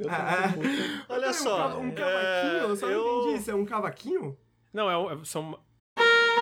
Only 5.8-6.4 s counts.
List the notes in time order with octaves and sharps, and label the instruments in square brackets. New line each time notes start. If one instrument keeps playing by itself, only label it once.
[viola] A#4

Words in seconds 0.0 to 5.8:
Tô puto. Olha só. Um, um cavaquinho? é, eu só eu- não entendi. Isso é um cavaquinho? Não, é, um- são.